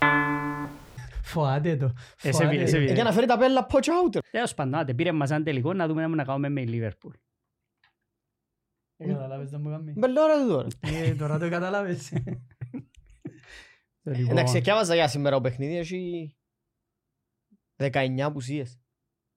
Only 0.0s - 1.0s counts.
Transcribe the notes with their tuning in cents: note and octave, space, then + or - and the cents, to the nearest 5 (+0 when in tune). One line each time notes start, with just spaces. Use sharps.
D3 +0 D4 -40